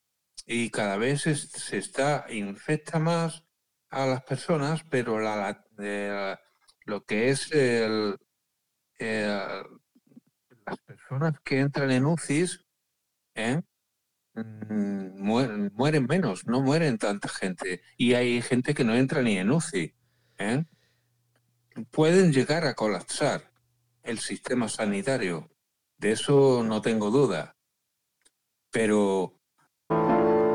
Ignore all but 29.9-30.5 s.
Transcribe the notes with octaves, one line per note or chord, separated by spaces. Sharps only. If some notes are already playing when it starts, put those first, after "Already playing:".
Already playing: A2 E3 A3 D4 F4
A3 D4 F4